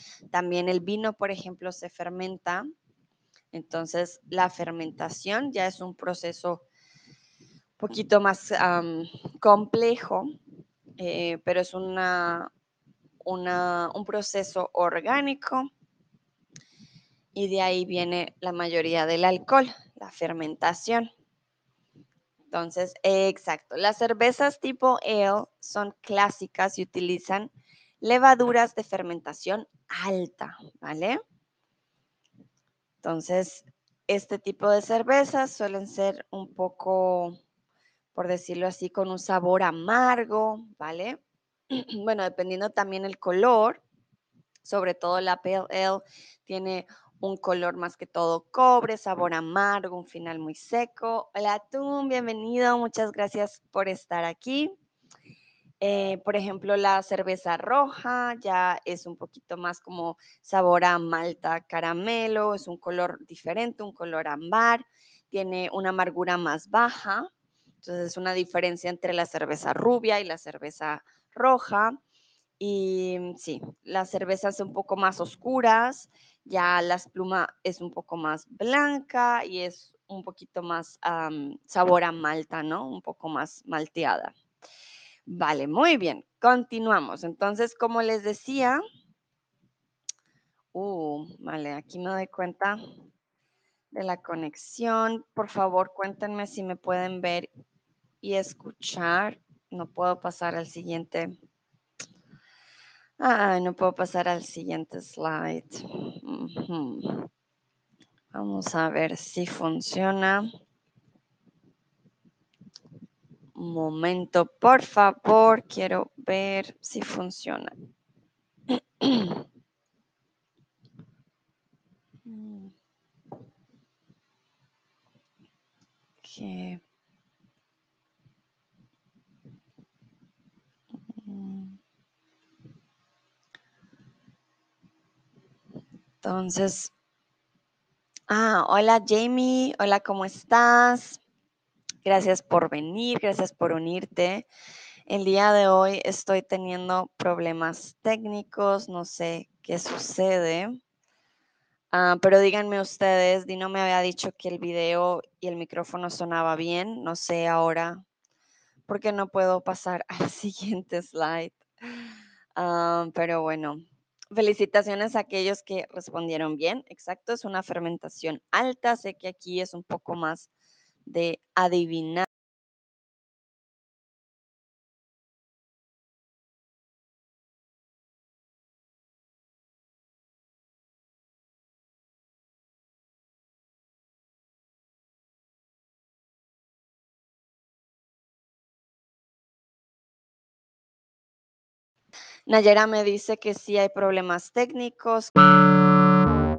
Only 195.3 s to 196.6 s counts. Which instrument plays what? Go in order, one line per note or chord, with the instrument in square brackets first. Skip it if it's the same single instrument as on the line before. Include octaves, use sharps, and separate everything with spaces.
[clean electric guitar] D3 [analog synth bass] F#3
[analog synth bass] D#2